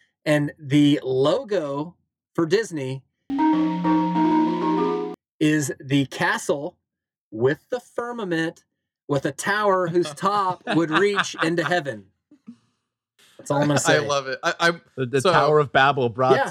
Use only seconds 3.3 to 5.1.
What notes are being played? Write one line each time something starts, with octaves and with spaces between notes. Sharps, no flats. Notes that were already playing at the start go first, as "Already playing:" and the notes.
Already playing: C#4
D#4
F3 D#4
F3 D#4
A#3 D#4
F4
D#4
F3 F4
D#4 G4
C4 F4 G#4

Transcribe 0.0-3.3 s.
And the logo for Disney